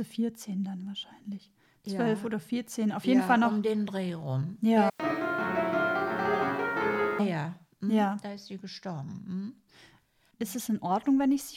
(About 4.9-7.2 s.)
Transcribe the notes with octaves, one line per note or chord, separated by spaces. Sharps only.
D#4
D3 E4
F4
F#3 A3 F#4
E4
D3 F4
G4
F#3 A3
G4
G#4
G4
C#3 F#4
A#4
F3 G#3 A4
G#4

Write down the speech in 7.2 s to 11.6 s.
ja. ja. Mhm, Ja. Da ist sie gestorben. Mhm. Ist es in Ordnung, wenn ich Sie